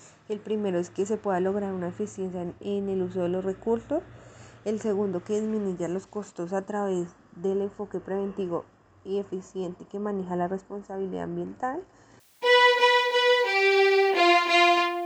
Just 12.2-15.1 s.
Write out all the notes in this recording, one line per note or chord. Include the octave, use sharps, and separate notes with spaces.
B4
B4
B4
G4
F4
F4